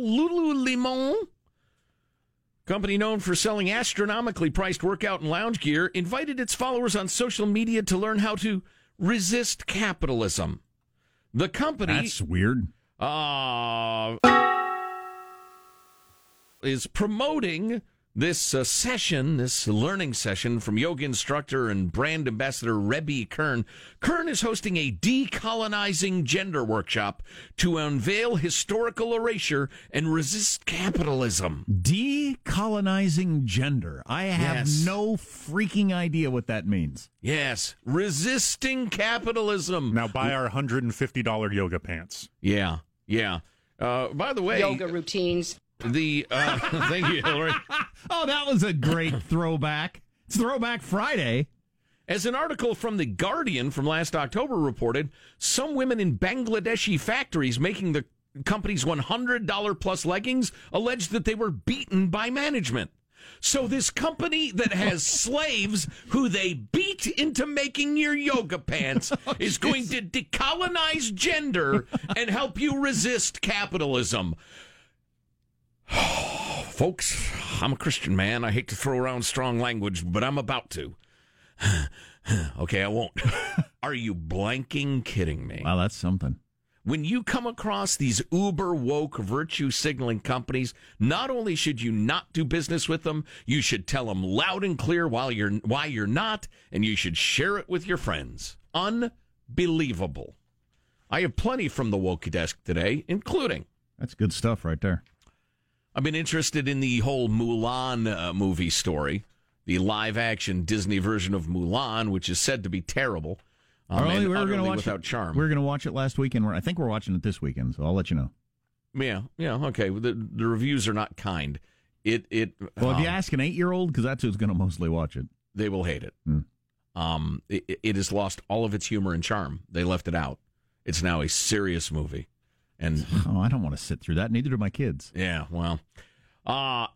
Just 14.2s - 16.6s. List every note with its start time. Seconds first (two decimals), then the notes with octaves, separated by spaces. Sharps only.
14.24 B3 F#4 G#4 G5 E6 A#6